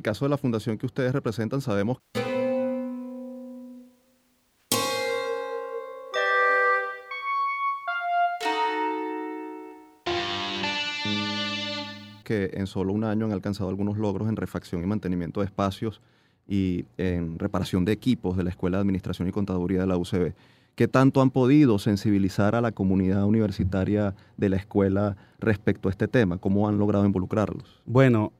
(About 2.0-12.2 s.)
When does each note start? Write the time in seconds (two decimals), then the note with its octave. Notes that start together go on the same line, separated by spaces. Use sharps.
2.15 B3 C4 B4
4.72 C#4 A#4 C5
6.14 G4 B4 D5 D#5 D6
7.11 C#6
7.87 F5
8.41 D#4 F#4 A4
10.07 E2 G2 F4
10.64 D4 A5
11.05 G#2